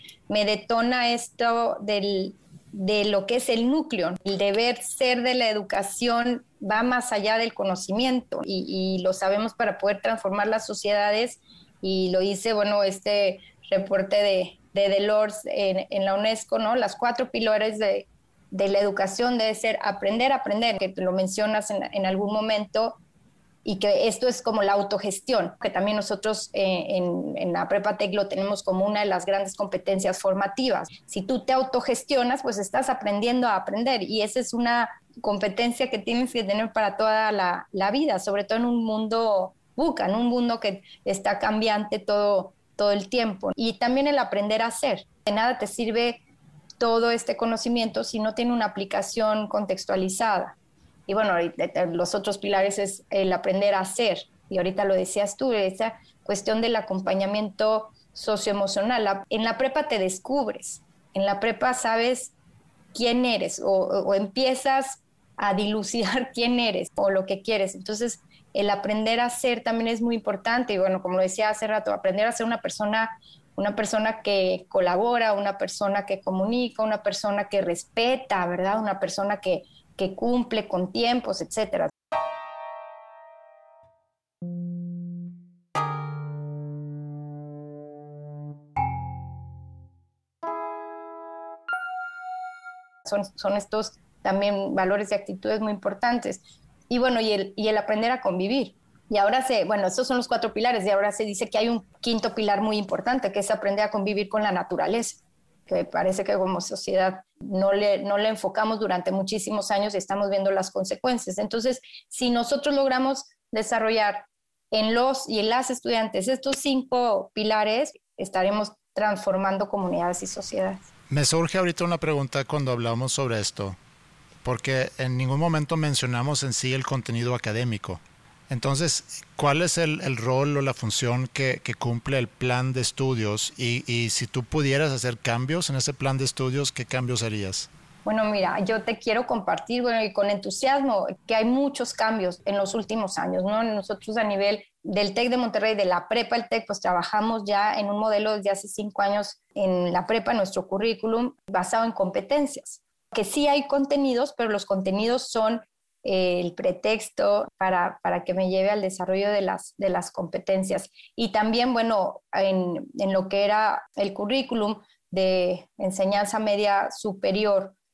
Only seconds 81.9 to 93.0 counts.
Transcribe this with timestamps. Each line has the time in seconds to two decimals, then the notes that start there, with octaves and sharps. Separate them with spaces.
82.12 D#5 E5 G5 A5 A#5 C#6
84.42 F3
85.75 D3 G4 G#4 A#4
88.76 F2 C3 G5 G#5 A#5
90.43 E4 G#4
91.68 F#5 F6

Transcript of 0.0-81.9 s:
me, detona esto del, de lo que es el núcleo. El deber ser de la educación va más allá del conocimiento y, lo sabemos para poder transformar las sociedades y lo dice, bueno, este reporte de, de Delors en, en, la UNESCO, ¿no? Las cuatro pilares de, de, la educación debe ser aprender, aprender, que lo mencionas en, en algún momento, y que esto es como la autogestión, que también nosotros eh, en, en, la Prepa Tech lo tenemos como una de las grandes competencias formativas. Si tú te autogestionas, pues estás aprendiendo a aprender y esa es una competencia que tienes que tener para toda la, la vida, sobre todo en un mundo buca, en un mundo que está cambiante todo, todo el tiempo. Y también el aprender a hacer. De nada te sirve todo este conocimiento si no tiene una aplicación contextualizada. Y bueno, los otros pilares es el aprender a hacer. Y ahorita lo decías tú, esa cuestión del acompañamiento socioemocional. En la prepa te descubres, en la prepa sabes quién eres o, o empiezas a dilucidar quién eres o lo que quieres. Entonces, el aprender a ser también es muy importante. Y bueno, como decía hace rato, aprender a ser una persona, una persona que colabora, una persona que comunica, una persona que respeta, ¿verdad? Una persona que, que cumple con tiempos, etcétera.